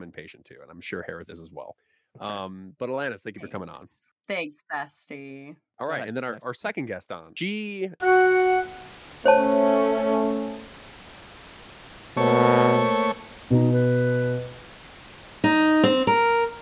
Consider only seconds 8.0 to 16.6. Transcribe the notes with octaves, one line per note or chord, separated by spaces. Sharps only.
F#4 F#5
A3 C#4 C5 C#5 A5
B2 A3 A#3 A#4 C5 C#5
B2 D#4
B4
D#4
C4
A#4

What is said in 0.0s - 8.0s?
impatient too, and I'm sure Hereth is as well. Okay. Um, but Alanis, thank you for coming on. Thanks, bestie. All Go right, ahead, and then our, our second guest on. She